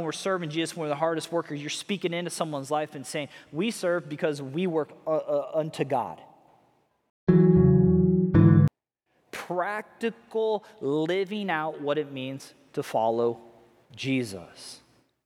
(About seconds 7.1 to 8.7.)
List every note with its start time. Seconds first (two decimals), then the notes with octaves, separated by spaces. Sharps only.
7.28 E3 F#3
7.56 E2 C#3
8.34 G#2 D3 E3